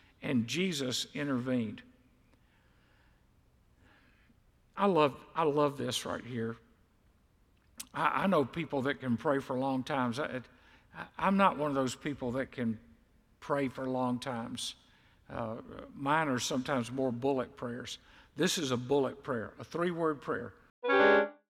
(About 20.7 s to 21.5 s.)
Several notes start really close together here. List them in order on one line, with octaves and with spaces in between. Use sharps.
B4 C#4 G4 D4 G#3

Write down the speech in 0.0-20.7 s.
and Jesus intervened. I love, I love this right here. I, I know people that can pray for long times. I, am not one of those people that can pray for long times. Uh, mine are sometimes more bullet prayers. This is a bullet prayer, a three word prayer